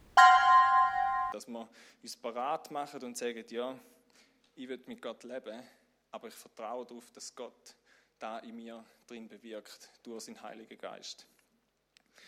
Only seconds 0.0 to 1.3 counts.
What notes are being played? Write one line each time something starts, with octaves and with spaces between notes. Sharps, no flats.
F#5 G5 C6 F6 G#6 A#6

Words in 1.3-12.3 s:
Dass wir uns parat machen und sagen, ja, ich will mit Gott leben, aber ich vertraue darauf, dass Gott da in mir drin bewirkt, durch seinen Heiligen Geist.